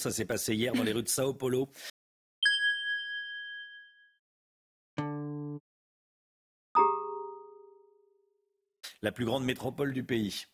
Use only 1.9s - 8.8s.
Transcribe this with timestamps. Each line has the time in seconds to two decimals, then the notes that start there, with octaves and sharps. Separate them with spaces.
2.43 G#6 G7
4.98 D3
6.75 G4 G#4 A#5 D#6